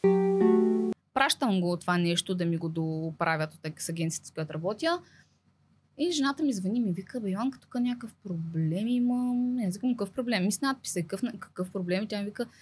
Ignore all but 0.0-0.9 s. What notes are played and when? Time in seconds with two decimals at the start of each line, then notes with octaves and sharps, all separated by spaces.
0.04 F#3 G4
0.41 A3 F#4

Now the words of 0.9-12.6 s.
Пращам го това нещо да ми го доправят от с агенцията, с която работя. И жената ми звъни ми вика, бе, Йоанка, тук някакъв проблем имам. Не, аз викам, какъв проблем? Ми с надписа, какъв, какъв проблем? И тя ми вика,